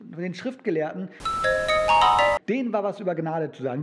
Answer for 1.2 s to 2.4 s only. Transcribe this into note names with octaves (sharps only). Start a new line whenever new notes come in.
E6
C5 D#5 G#6
D#5 D#6 C#7
G#5 A#5 C#6
F#5 B5 C6 D#6 E6 A#6
D5 B6 F7